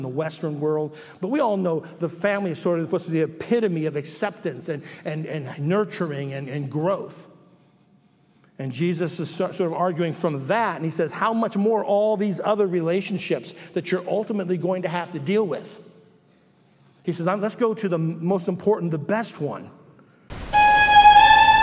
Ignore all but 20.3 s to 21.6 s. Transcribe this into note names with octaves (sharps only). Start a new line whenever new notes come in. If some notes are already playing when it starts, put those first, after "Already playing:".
G#5
A5